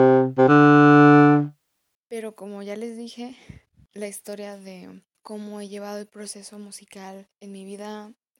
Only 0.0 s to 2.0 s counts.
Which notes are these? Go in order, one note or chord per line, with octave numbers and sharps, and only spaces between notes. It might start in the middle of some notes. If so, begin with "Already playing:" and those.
Already playing: C3
C3
D3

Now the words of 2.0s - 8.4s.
Pero como ya les dije, la historia de cómo he llevado el proceso musical en mi vida